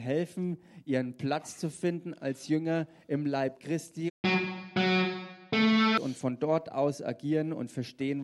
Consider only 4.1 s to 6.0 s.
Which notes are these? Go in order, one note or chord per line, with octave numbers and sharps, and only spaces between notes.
F#3
F#3
A3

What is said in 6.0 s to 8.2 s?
und von dort aus agieren und verstehen,